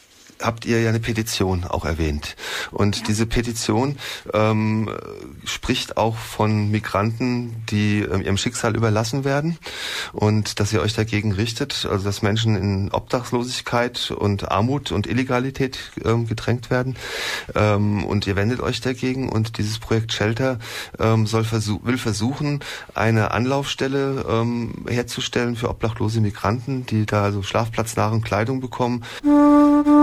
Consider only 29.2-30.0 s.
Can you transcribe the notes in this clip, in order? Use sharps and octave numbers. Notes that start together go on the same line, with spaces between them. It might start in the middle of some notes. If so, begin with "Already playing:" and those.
D4
D4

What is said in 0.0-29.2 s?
habt ihr ja eine Petition auch erwähnt. Und diese Petition ähm, spricht auch von Migranten, die ähm, ihrem Schicksal überlassen werden und dass ihr euch dagegen richtet, also dass Menschen in Obdachlosigkeit und Armut und Illegalität ähm, gedrängt werden. Ähm, und ihr wendet euch dagegen und dieses Projekt Shelter ähm, soll versuch will versuchen, eine Anlaufstelle ähm, herzustellen für obdachlose Migranten, die da so Schlafplatz, Nahrung, Kleidung bekommen,